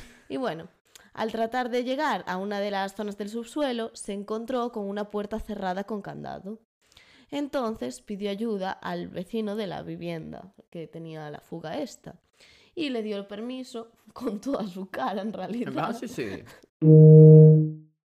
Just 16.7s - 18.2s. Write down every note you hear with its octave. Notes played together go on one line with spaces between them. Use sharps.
D#3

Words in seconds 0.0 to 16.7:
Y bueno, al tratar de llegar a una de las zonas del subsuelo, se encontró con una puerta cerrada con candado. Entonces pidió ayuda al vecino de la vivienda, que tenía la fuga esta, y le dio el permiso, con toda su cara en realidad, Ah, sí, sí.